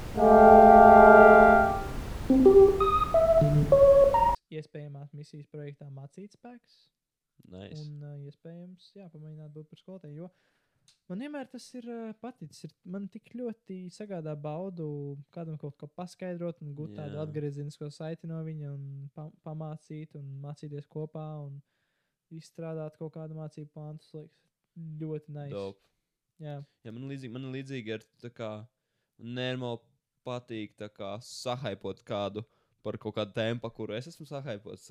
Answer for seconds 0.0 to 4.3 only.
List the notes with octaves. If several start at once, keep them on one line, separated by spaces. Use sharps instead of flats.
G#3 A3 G4 F5
C4
G4
D#6
E5
D3
C#5
A#5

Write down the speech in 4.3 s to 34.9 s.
iespējamās misijas projektā mācīt spēks. Nice. Un, uh, iespējams, jā, pamēģināt būt par skolotāju. Jo man vienmēr tas ir uh, paticis. Ir, man tik ļoti sagādā baudu kādam kaut ko paskaidrot, un gūt tādu Jā. atgriezenisko saiti no viņa, un pa pamācīt, un mācīties kopā, un izstrādāt kaut kādu mācību plānu. Tas liekas ļoti nice. Dope. Jā, Jā, man līdzīgi, man līdzīgi ir tā kā nenormāli patīk kā sahaipot kādu par kaut kādu tēmu, pa kuru es esmu sahaipots.